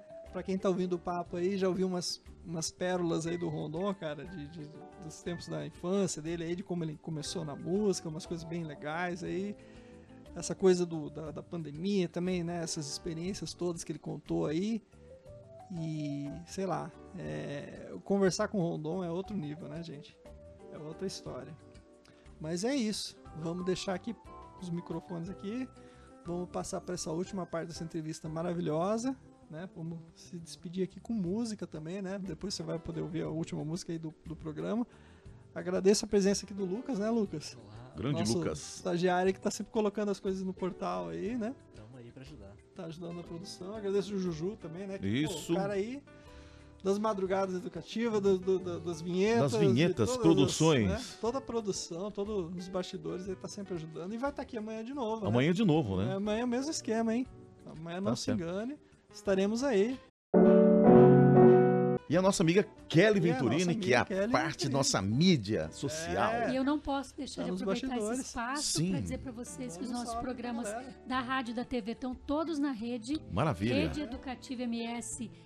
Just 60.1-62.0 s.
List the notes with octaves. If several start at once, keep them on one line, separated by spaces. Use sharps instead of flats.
F#3 A3 D4
C#3 F#3 B3 F#4 B4
F#3 B3 F#4